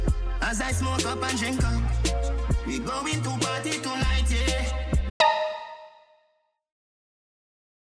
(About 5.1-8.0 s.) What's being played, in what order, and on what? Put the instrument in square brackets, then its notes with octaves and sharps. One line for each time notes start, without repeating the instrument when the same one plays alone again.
[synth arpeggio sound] D#5 A5 A#5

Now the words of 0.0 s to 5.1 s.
as I smoke up and drink up. We going to party tonight, yeah.